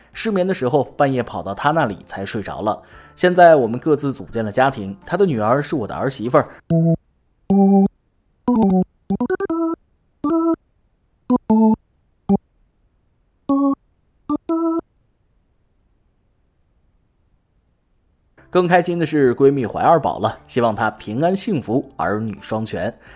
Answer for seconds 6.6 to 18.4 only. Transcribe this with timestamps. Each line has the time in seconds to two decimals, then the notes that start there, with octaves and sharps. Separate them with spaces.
6.70 E3
7.50 G3
8.48 B3
8.56 A3
8.62 G3
8.70 F#3
9.10 G3
9.21 B3
9.30 F#4
9.40 G4
9.50 E4
10.24 D4
10.30 E4
11.30 B3
11.50 A3
12.29 G3
13.49 C#4
14.30 D4
14.49 E4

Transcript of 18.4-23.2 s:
更开心的是，闺蜜怀二宝了，希望她平安幸福，儿女双全。